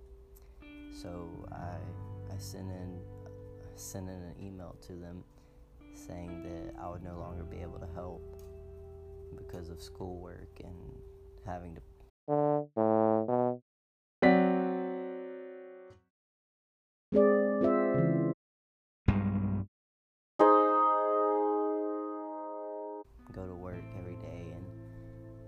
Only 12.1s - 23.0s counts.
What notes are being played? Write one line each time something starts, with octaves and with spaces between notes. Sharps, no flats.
D3
A2
B2
F#3 C4 D5 F#5 B6
G#3 C4 G#4 D5
C4 F4 C5 E5
C#3 E3
B1 G2 G3 G#3
D#4 G#4 C5 D#5